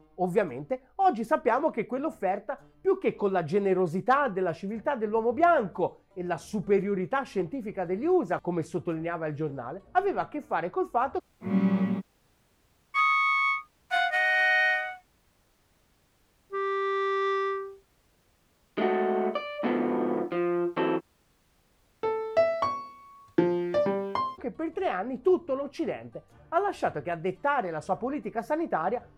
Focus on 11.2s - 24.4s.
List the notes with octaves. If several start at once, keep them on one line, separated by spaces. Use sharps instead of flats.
A#2 F#3 G3 C#4
C#6 D#6
F5 F#5
D#5 F#5
G4
G#3 A3 F#4
D5
G#2 B2 D3 F3 B3
F3
E3 F#3 C4 A4
A4
E5
C#6
F3
D5
G3
C6